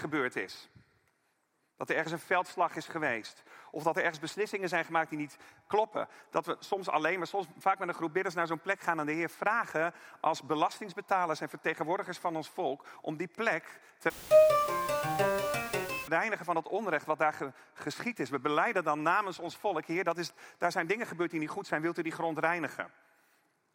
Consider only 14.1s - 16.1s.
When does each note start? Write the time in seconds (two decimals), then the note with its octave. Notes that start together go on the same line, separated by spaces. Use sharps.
14.31 D#5
14.50 D5
14.68 F3
14.89 D4
15.03 D#3
15.19 G3
15.38 D4
15.54 A#3
15.73 F#3
15.89 C5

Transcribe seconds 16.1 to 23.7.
reinigen van het onrecht wat daar geschied is. We beleiden dan namens ons volk, Heer, dat is, daar zijn dingen gebeurd die niet goed zijn. Wilt u die grond reinigen?